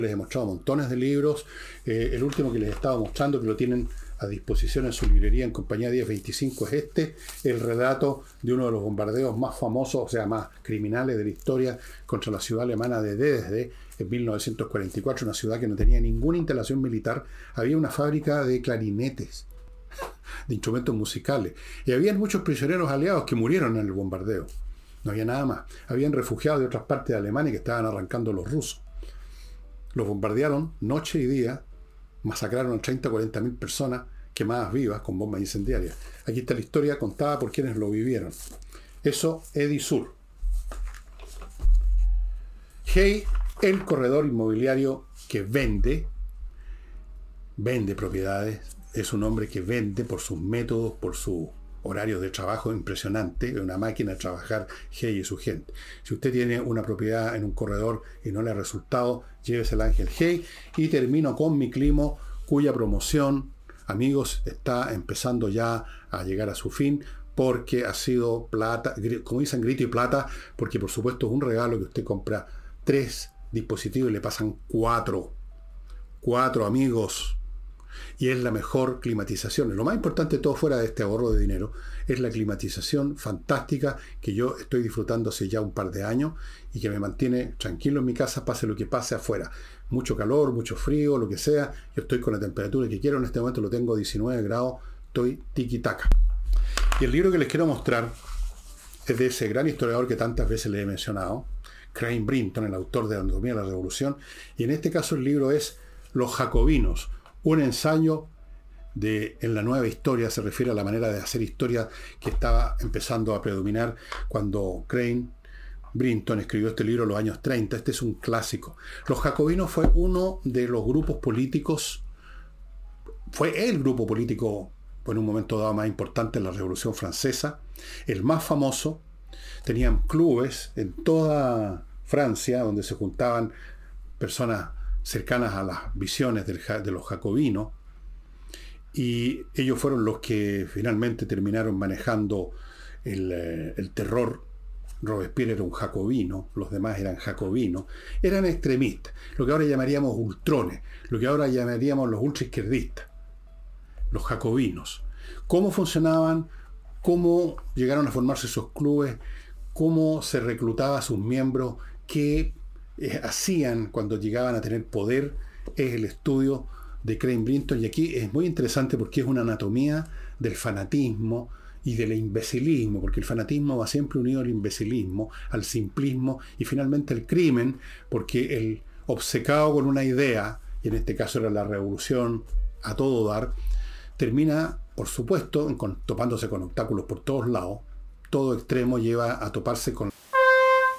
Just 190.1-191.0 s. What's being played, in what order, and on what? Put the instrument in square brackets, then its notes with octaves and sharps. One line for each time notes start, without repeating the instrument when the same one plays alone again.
[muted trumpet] C5